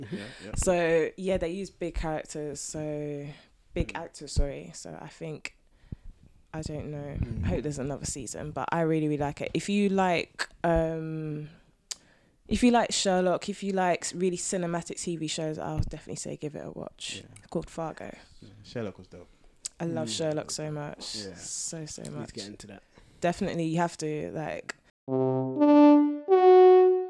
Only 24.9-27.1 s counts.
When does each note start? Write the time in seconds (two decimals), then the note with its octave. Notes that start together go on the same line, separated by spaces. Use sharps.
25.08 C3
25.58 D4
26.30 F#4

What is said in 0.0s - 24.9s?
Yeah. Yeah. So yeah, they use big characters, so big Mm. actors. Sorry. So I think I don't know. Mm. I hope there's another season, but I really really like it. If you like, um, if you like Sherlock, if you like really cinematic TV shows, I'll definitely say give it a watch. Yeah. It's called Fargo. Yeah. Sherlock was dope. I love Mm. Sherlock so much. Yeah. So so much. to get into that. Definitely, you have to like.